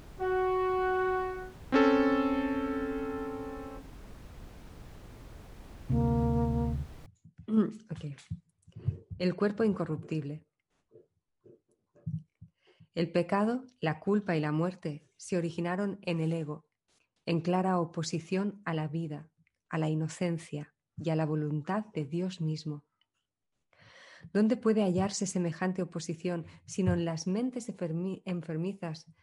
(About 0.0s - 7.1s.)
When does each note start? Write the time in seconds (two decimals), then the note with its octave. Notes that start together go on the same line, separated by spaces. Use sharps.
0.20 F#4
1.72 C4 C#4 A4
5.90 D2 C3 A#3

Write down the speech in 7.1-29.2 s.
Okay. El cuerpo incorruptible. El pecado, la culpa y la muerte se originaron en el ego, en clara oposición a la vida, a la inocencia y a la voluntad de Dios mismo. ¿Dónde puede hallarse semejante oposición sino en las mentes enfermizas